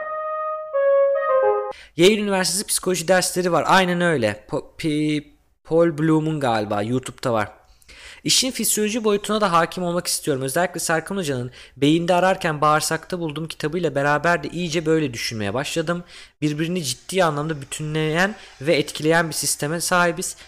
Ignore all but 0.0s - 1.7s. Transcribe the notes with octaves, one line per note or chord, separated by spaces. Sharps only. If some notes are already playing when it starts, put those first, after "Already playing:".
Already playing: D#5
C#5
D#5
C5
G#4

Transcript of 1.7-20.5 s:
Yale Üniversitesi psikoloji dersleri var. Aynen öyle. Paul Bloom'un galiba YouTube'da var. İşin fizyoloji boyutuna da hakim olmak istiyorum. Özellikle Serkan Hoca'nın Beyinde Ararken Bağırsakta Bulduğum kitabıyla beraber de iyice böyle düşünmeye başladım. Birbirini ciddi anlamda bütünleyen ve etkileyen bir sisteme sahibiz.